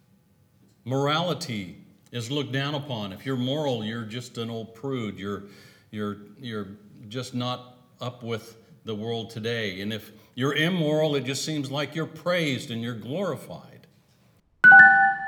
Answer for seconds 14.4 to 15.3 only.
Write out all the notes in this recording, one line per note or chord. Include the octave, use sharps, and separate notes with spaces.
F#6
G5
A6